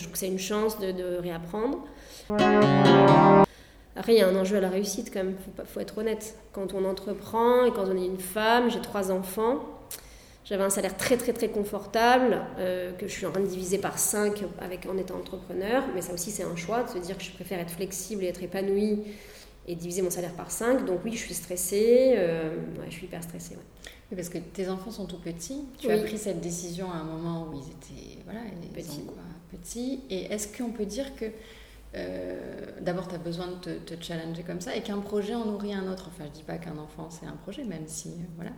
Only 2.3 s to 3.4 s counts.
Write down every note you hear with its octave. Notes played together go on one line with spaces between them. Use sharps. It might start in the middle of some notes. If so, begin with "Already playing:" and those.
Already playing: G#3
C#4 F#4
C#3 G3
F3 A#3 C#4
D#3